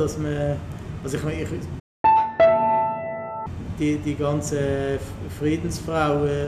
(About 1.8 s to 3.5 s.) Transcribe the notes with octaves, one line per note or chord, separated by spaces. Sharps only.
A5
E5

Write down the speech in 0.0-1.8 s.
Dass man, also ich, ich,